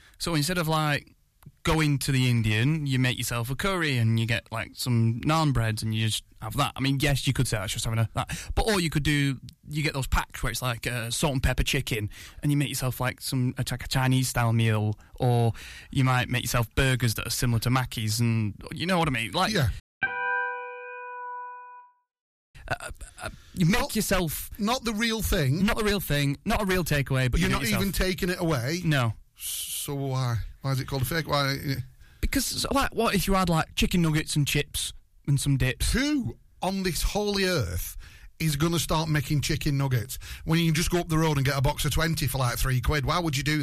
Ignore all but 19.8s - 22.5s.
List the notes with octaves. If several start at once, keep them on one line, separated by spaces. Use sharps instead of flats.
B4 G5